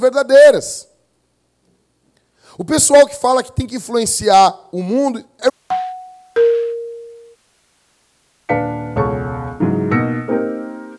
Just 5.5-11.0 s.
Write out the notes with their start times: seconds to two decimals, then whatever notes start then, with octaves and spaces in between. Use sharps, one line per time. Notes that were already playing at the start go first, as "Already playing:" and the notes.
5.70 F#5
6.36 A#4
8.49 D#1 D4 B4 F5 B6 C#7
8.96 E1 C#2 A4 C#5 A5 C#6
9.60 G#2 C#3 E3 F#3 G#3
9.91 B2 A#3 D#4 E6 A#6 C#7
10.28 A#3 C4 D#4 G4 A#4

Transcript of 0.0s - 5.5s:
verdadeiras. O pessoal que fala que tem que influenciar o mundo é